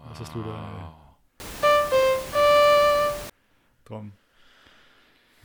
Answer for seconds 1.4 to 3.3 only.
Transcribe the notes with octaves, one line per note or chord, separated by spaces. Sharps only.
D5
C5
D5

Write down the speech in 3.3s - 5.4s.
drømmen.